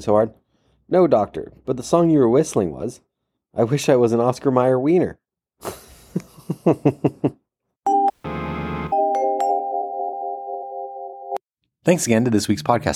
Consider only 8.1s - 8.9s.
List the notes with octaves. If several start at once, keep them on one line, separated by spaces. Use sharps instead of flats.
D#2 D3 F3 A3 C4 G#4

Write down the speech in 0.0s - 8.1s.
so hard. No, doctor, but the song you were whistling was, I wish I was an Oscar Mayer wiener.